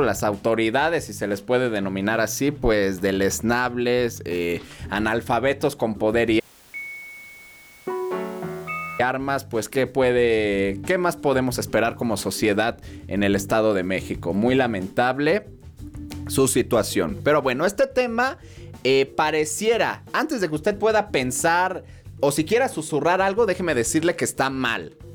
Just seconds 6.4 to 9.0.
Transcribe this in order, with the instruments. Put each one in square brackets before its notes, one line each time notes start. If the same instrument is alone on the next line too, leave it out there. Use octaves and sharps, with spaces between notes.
[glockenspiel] C#7
[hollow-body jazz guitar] F#4 B5
[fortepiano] F#3 A3 C#4
E2
[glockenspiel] D#6 C#7 E7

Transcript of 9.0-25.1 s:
armas, pues ¿qué puede, qué más podemos esperar como sociedad en el Estado de México? Muy lamentable su situación. Pero bueno, este tema eh, pareciera, antes de que usted pueda pensar o si quiera susurrar algo, déjeme decirle que está mal.